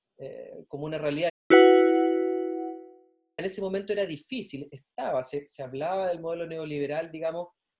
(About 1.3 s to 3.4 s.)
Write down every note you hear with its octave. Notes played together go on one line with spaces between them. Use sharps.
E4 F#4 B4 F#5